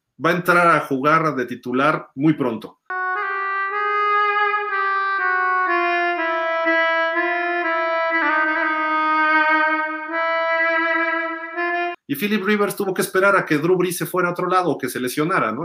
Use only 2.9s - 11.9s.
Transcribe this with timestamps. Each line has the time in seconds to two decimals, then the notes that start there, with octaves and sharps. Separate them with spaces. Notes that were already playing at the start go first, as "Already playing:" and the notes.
Already playing: F#4
3.16 G#4
3.23 G4
3.72 G#4
4.71 G4
5.19 F#4
5.68 F4
6.18 E4
6.66 E4
7.15 F4
7.64 E4
8.12 E4
8.22 D4
8.29 D#4
8.46 D#4
8.56 E4
8.63 D#4
10.09 E4
11.56 F4
11.71 F4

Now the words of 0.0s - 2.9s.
va a entrar a jugar de titular muy pronto.